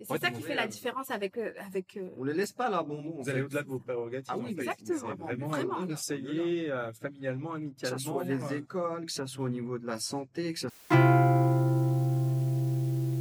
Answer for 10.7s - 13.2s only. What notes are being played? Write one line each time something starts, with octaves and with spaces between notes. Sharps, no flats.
C3 E4 F4